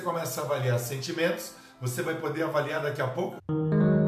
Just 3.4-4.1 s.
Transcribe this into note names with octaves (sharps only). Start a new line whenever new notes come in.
D#3
G#3
F#3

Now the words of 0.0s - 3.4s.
começa a avaliar sentimentos, você vai poder avaliar daqui a pouco